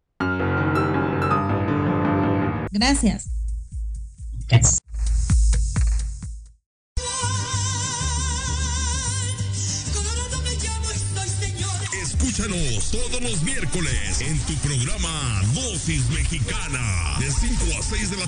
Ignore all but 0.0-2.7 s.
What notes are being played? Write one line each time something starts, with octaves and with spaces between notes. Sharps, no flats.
F#2 F6
F#1
D#3
G3 E6
F#2
F#1
E6
G2 D#6
A1
D3
F3
G2
A1
D#2